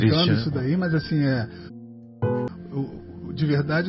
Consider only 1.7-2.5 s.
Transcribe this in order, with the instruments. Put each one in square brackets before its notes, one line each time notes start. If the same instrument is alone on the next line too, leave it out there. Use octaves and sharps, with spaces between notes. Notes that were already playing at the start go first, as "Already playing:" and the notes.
Already playing: [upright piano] A#2 B3
B2 G#3 B3 B4